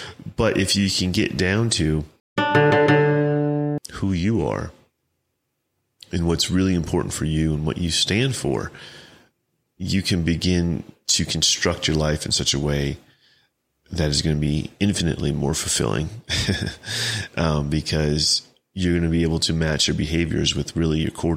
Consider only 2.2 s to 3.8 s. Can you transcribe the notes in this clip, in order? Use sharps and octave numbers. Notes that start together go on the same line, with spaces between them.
D4
D3
D3
D3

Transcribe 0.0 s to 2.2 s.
But if you can get down to